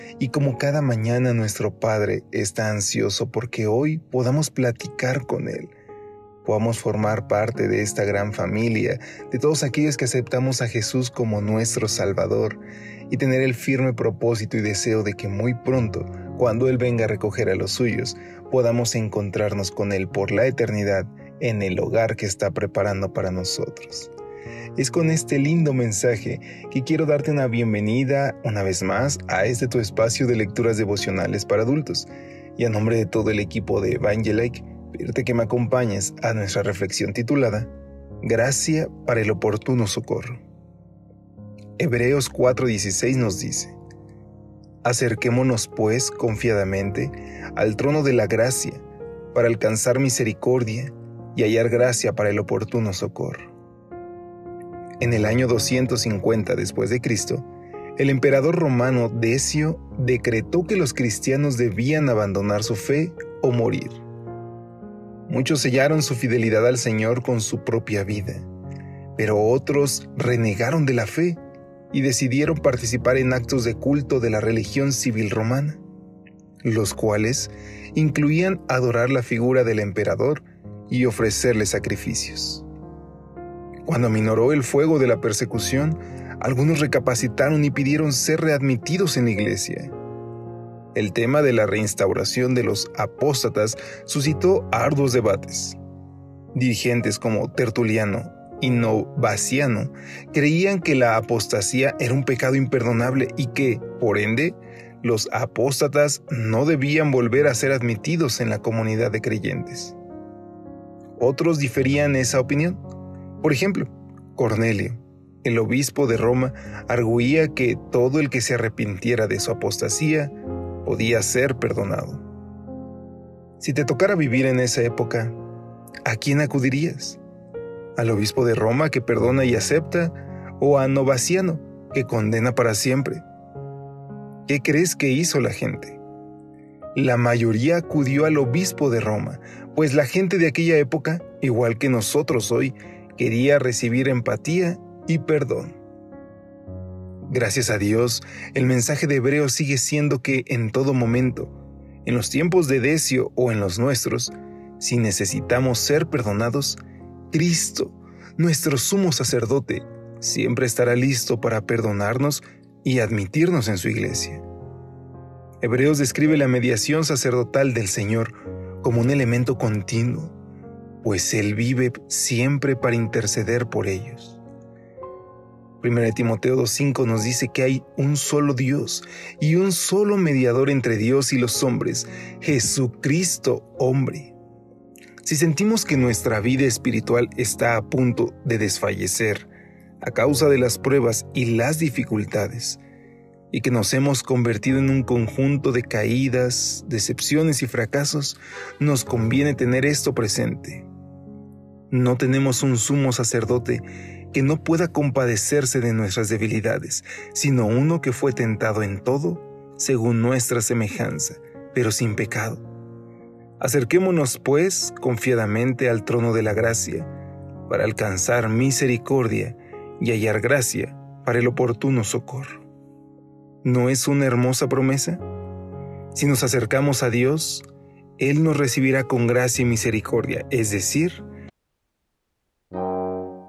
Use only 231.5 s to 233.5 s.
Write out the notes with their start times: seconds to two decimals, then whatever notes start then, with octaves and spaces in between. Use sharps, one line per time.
232.73 F#2 D#4 G5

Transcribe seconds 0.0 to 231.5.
y como cada mañana nuestro Padre está ansioso porque hoy podamos platicar con Él, podamos formar parte de esta gran familia, de todos aquellos que aceptamos a Jesús como nuestro Salvador y tener el firme propósito y deseo de que muy pronto, cuando Él venga a recoger a los suyos, podamos encontrarnos con Él por la eternidad en el hogar que está preparando para nosotros. Es con este lindo mensaje que quiero darte una bienvenida una vez más a este tu espacio de lecturas devocionales para adultos. Y a nombre de todo el equipo de Evangelike, pedirte que me acompañes a nuestra reflexión titulada Gracia para el oportuno socorro. Hebreos 4:16 nos dice, Acerquémonos pues confiadamente al trono de la gracia para alcanzar misericordia y hallar gracia para el oportuno socorro. En el año 250 después de Cristo, el emperador romano Decio decretó que los cristianos debían abandonar su fe o morir. Muchos sellaron su fidelidad al Señor con su propia vida, pero otros renegaron de la fe y decidieron participar en actos de culto de la religión civil romana, los cuales incluían adorar la figura del emperador y ofrecerle sacrificios. Cuando minoró el fuego de la persecución, algunos recapacitaron y pidieron ser readmitidos en la iglesia. El tema de la reinstauración de los apóstatas suscitó arduos debates. Dirigentes como Tertuliano y Novaciano creían que la apostasía era un pecado imperdonable y que, por ende, los apóstatas no debían volver a ser admitidos en la comunidad de creyentes. Otros diferían esa opinión. Por ejemplo, Cornelio, el obispo de Roma, arguía que todo el que se arrepintiera de su apostasía podía ser perdonado. Si te tocara vivir en esa época, ¿a quién acudirías? ¿Al obispo de Roma que perdona y acepta? ¿O a Novaciano que condena para siempre? ¿Qué crees que hizo la gente? La mayoría acudió al obispo de Roma, pues la gente de aquella época, igual que nosotros hoy, quería recibir empatía y perdón. Gracias a Dios, el mensaje de Hebreo sigue siendo que en todo momento, en los tiempos de Decio o en los nuestros, si necesitamos ser perdonados, Cristo, nuestro sumo sacerdote, siempre estará listo para perdonarnos y admitirnos en su iglesia. Hebreos describe la mediación sacerdotal del Señor como un elemento continuo, pues Él vive siempre para interceder por ellos. 1 Timoteo 2.5 nos dice que hay un solo Dios y un solo mediador entre Dios y los hombres, Jesucristo hombre. Si sentimos que nuestra vida espiritual está a punto de desfallecer a causa de las pruebas y las dificultades, y que nos hemos convertido en un conjunto de caídas, decepciones y fracasos, nos conviene tener esto presente. No tenemos un sumo sacerdote que no pueda compadecerse de nuestras debilidades, sino uno que fue tentado en todo, según nuestra semejanza, pero sin pecado. Acerquémonos, pues, confiadamente al trono de la gracia, para alcanzar misericordia y hallar gracia para el oportuno socorro. ¿No es una hermosa promesa? Si nos acercamos a Dios, Él nos recibirá con gracia y misericordia, es decir,